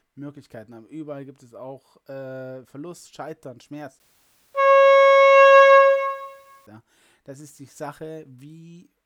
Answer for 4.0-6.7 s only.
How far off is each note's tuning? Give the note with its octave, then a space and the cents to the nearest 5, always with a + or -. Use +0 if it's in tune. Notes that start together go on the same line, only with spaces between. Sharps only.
C#5 -20